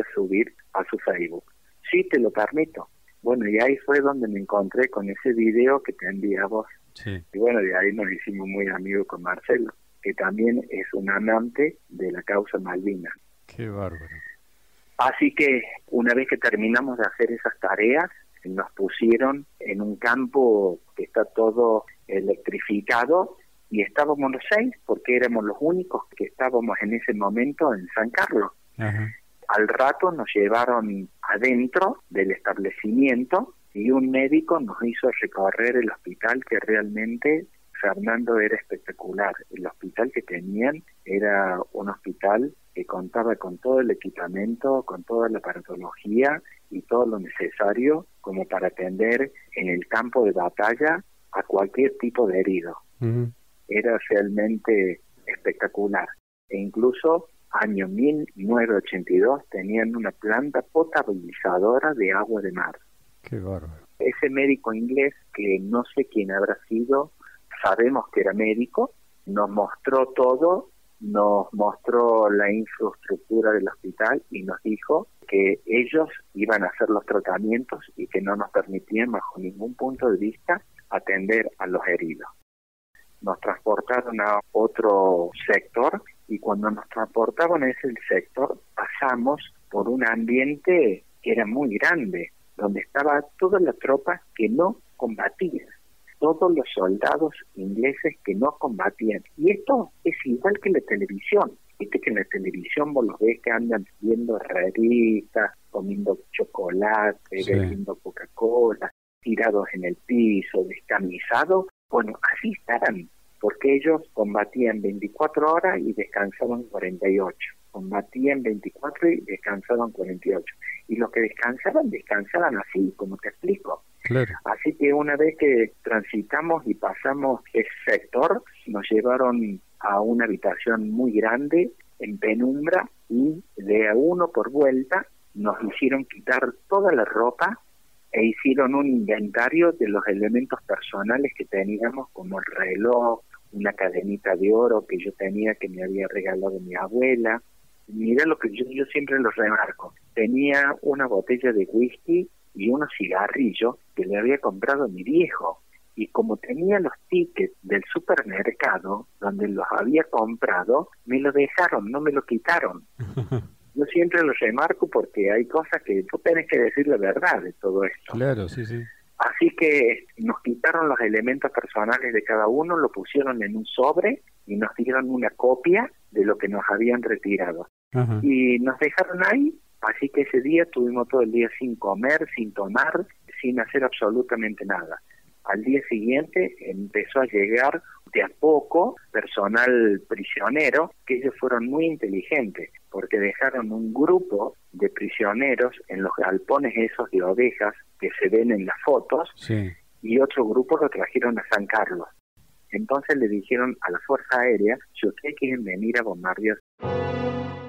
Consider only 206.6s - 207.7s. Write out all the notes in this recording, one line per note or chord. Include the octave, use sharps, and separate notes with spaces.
F#2 C#3 B3 B4 C5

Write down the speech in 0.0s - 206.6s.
a subir a su Facebook. Sí, te lo permito. Bueno, y ahí fue donde me encontré con ese video que te envía vos. Y bueno, de ahí nos hicimos muy amigos con Marcelo, que también es un amante de la causa Malvinas. Qué bárbaro. Así que una vez que terminamos de hacer esas tareas, nos pusieron en un campo que está todo electrificado y estábamos los seis porque éramos los únicos que estábamos en ese momento en San Carlos. Al rato nos llevaron adentro del establecimiento y un médico nos hizo recorrer el hospital que realmente Fernando era espectacular. El hospital que tenían era un hospital que contaba con todo el equipamiento, con toda la paratología y todo lo necesario como para atender en el campo de batalla a cualquier tipo de herido. Era realmente espectacular. E incluso año 1982 tenían una planta potabilizadora de agua de mar. Qué bárbaro. Ese médico inglés, que no sé quién habrá sido, sabemos que era médico, nos mostró todo, nos mostró la infraestructura del hospital y nos dijo que ellos iban a hacer los tratamientos y que no nos permitían bajo ningún punto de vista atender a los heridos. Nos transportaron a otro sector y cuando nos transportaban a ese sector pasamos por un ambiente que era muy grande, donde estaba toda la tropa que no combatía, todos los soldados ingleses que no combatían. Y esto es igual que la televisión. Viste que en la televisión vos los ves que andan viendo revistas, comiendo chocolate, bebiendo Coca-Cola, tirados en el piso, descamisados. Bueno, así estaban, porque ellos combatían 24 horas y descansaban 48. Combatían 24 y descansaban 48. Y los que descansaban, descansaban así, como te explico. Así que una vez que transitamos y pasamos ese sector, nos llevaron a una habitación muy grande en penumbra y de a uno por vuelta nos hicieron quitar toda la ropa e hicieron un inventario de los elementos personales que teníamos como el reloj, una cadenita de oro que yo tenía que me había regalado mi abuela. Mira lo que yo, yo siempre lo remarco. Tenía una botella de whisky y unos cigarrillos que le había comprado mi viejo y como tenía los tickets del supermercado donde los había comprado, me lo dejaron, no me lo quitaron. Yo siempre lo remarco porque hay cosas que tú tienes que decir la verdad de todo esto. Claro, sí, sí. Así que nos quitaron los elementos personales de cada uno, lo pusieron en un sobre y nos dieron una copia de lo que nos habían retirado. Y nos dejaron ahí, así que ese día estuvimos todo el día sin comer, sin tomar, sin hacer absolutamente nada. Al día siguiente empezó a llegar de a poco personal prisionero, que ellos fueron muy inteligentes, porque dejaron un grupo de prisioneros en los galpones esos de ovejas que se ven en las fotos, y otro grupo lo trajeron a San Carlos. Entonces le dijeron a la Fuerza Aérea, si ustedes quieren venir a bombardear